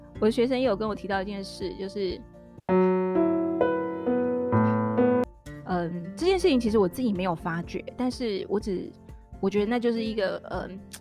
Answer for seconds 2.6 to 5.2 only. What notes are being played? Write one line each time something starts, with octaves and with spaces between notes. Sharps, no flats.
F#3
E4
B4
B3
A2
B3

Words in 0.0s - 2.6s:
我的学生也有跟我提到一件事，就是，